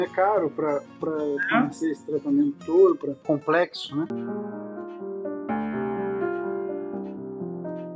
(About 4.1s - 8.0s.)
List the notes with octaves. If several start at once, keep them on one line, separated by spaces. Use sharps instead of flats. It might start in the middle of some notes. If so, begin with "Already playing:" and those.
Already playing: A#2 G3
G#3
D#4
F4
G3
D4
D2
C3
G3
F4
G3
D4
C2
C3
F3
D#4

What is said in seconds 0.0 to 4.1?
É caro para financiar esse tratamento todo, para complexo, né?